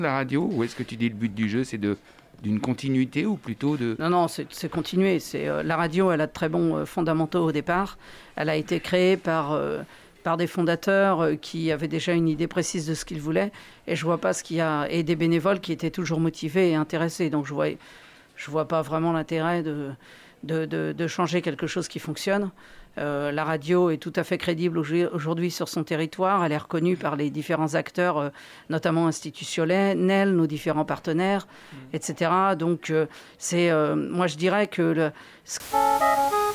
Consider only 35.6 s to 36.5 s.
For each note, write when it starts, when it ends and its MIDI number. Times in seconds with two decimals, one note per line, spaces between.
35.73 35.97 61
35.73 35.97 69
36.00 36.14 61
36.00 36.14 75
36.00 36.14 76
36.16 36.28 61
36.31 36.50 68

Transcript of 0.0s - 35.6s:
la radio? Ou est-ce que tu dis le but du jeu, c'est de d'une continuité ou plutôt de... Non, non, c'est continuer. Euh, La radio, elle a de très bons euh, fondamentaux au départ. Elle a été créée par, par des fondateurs qui avaient déjà une idée précise de ce qu'ils voulaient. Et je vois pas ce qu'il y a... Et des bénévoles qui étaient toujours motivés et intéressés. Donc je vois, je vois pas vraiment l'intérêt de... De, de, de, changer quelque chose qui fonctionne. Euh, la radio est tout à fait crédible aujourd'hui sur son territoire. Elle est reconnue par les différents acteurs, euh, notamment institutionnels, nos différents partenaires, mmh. etc. Donc, euh, c'est, moi, je dirais que le, ce